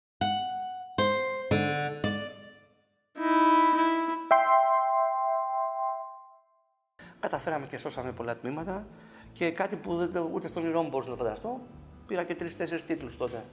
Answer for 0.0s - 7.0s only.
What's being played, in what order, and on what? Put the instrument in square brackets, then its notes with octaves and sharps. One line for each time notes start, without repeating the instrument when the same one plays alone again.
[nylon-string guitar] F#5
C5
D3
D5
[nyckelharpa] D#4 E4
E4
[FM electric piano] E5 G5 C6